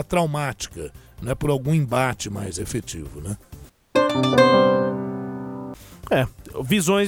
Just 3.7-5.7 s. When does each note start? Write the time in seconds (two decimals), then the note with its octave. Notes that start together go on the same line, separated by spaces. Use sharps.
3.95 D4 C5
4.09 D5
4.15 C3
4.23 D5
4.33 B3 C5
4.53 G3